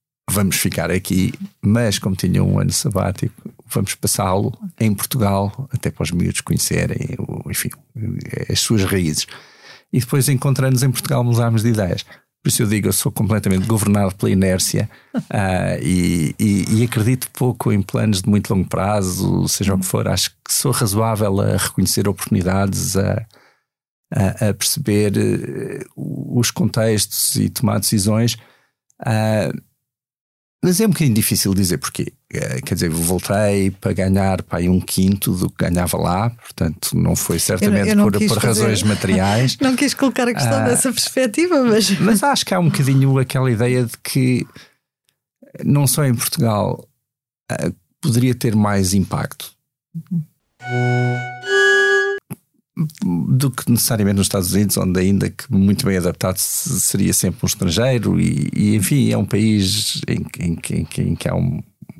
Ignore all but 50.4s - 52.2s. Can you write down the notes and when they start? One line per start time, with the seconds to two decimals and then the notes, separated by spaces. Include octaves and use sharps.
50.63 B2 F#5
51.45 G4 F#6 G#6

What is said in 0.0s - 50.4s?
vamos ficar aqui, mas como tinha um ano sabático, vamos passá-lo em Portugal, até para os miúdos conhecerem, enfim, as suas raízes. E depois, encontrando-nos em Portugal, mudámos de ideias. Por isso eu digo, eu sou completamente governado pela inércia uh, e, e, e, acredito pouco em planos de muito longo prazo, seja o que for. Acho que sou razoável a reconhecer oportunidades, a, a, a perceber uh, os contextos e tomar decisões. Uh, mas é um bocadinho difícil dizer porquê. Eh, quer dizer, voltei para ganhar para um quinto do que ganhava lá, portanto, não foi certamente eu, eu por, por fazer, razões materiais. Não quis colocar a questão ah, dessa perspectiva, mas. Mas acho que há um bocadinho aquela ideia de que não só em Portugal uh, poderia ter mais impacto.